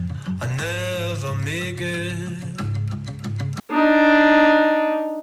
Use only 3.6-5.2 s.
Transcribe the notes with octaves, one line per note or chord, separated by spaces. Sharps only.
D4 D#4